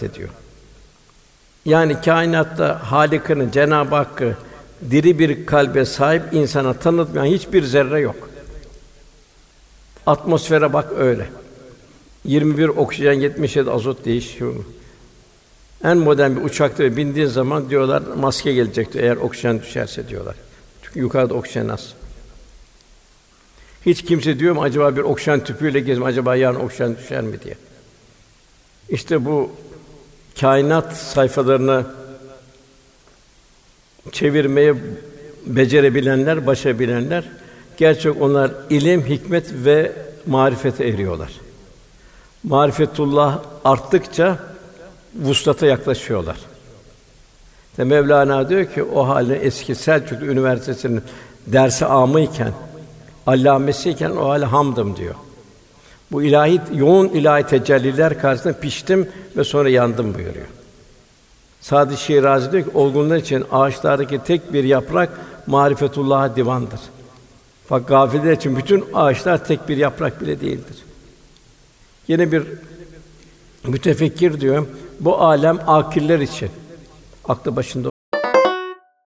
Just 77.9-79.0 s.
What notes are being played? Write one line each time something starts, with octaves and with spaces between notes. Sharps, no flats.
D5
B3
C5
F#4